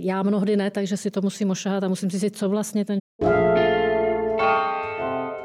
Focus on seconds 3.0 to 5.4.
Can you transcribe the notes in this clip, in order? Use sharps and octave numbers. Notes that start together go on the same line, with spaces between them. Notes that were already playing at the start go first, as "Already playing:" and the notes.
A#1 A3 G#4 E5 F5
F4
A4 D#5 G5 C#6 F6
C3 E5 F#5 C6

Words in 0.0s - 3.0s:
Já mnohdy ne, takže si to musím ošahat a musím si říct, co vlastně ten